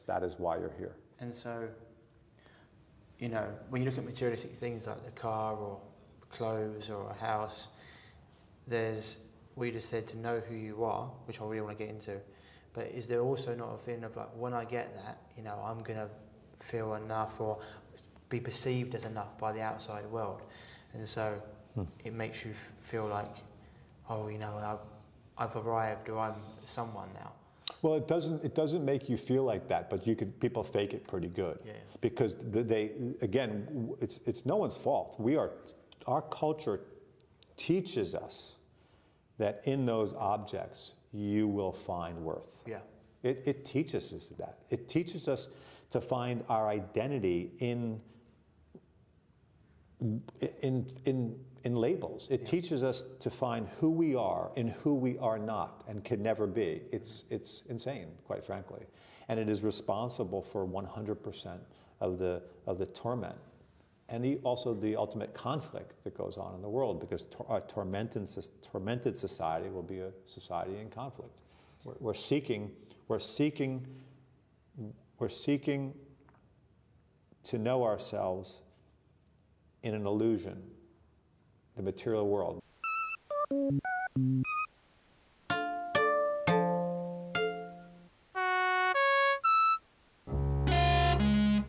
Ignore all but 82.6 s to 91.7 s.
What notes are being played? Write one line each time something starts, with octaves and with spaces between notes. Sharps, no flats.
E6
D5
C#4
C#3
F#5
C3
D#6
F4
D5
F3
F5
F#4
C#5
E6
C#2
F#4 F5
G#3